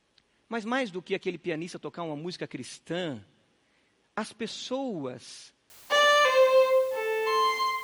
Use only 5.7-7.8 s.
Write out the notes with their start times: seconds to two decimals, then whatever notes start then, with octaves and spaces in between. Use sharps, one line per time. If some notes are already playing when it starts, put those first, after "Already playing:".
5.91 D5
6.25 C5
6.93 A4
7.27 C6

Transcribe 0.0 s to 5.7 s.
mas mais do que aquele pianista tocar uma música cristã, as pessoas